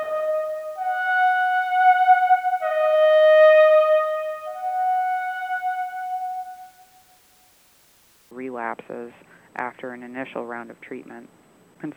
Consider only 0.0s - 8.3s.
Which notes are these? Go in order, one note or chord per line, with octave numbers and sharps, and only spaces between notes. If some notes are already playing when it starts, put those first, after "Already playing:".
Already playing: D#5
F#5
D#5
F#5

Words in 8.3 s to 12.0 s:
relapses after an initial round of treatment. And